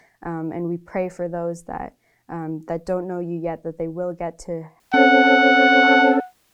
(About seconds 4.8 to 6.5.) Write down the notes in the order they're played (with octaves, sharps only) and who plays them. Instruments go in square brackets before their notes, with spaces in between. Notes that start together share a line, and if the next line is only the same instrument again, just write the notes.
[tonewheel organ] C4 C#4 A4 [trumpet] F#5